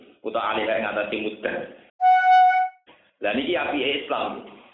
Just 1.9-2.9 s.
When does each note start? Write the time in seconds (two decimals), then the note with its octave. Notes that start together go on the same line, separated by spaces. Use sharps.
2.01 F#5